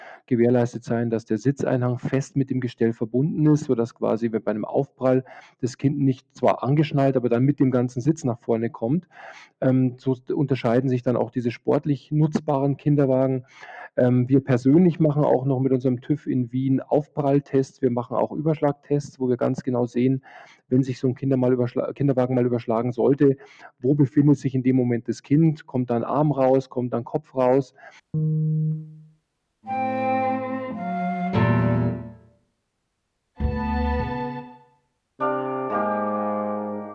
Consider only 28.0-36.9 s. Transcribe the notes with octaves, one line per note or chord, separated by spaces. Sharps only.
D#3
A2 C4 G5
F#3 F5
E2 A#2 G3 A4
D2 A3 B3 A5
C#3
C3 D4 D5 F5
G#2 G#3 A#3 G4